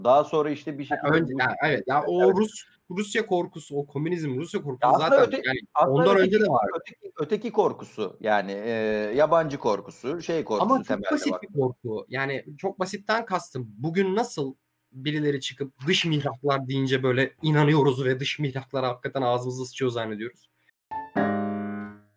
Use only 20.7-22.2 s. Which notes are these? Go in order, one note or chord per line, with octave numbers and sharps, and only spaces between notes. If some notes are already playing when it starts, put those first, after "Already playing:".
A5
G#2 G4 D5 F5 G#6 A#6